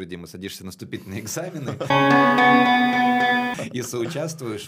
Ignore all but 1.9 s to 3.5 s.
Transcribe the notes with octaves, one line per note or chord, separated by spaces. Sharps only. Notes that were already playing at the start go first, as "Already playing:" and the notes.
Already playing: C#3 C#4
B3
B3
B3
B3
B3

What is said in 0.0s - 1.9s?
же, Дима, садишься на вступительные экзамены